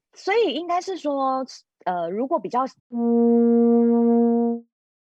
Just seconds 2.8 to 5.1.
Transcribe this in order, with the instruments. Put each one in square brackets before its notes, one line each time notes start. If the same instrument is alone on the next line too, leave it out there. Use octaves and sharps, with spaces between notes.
[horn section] A#3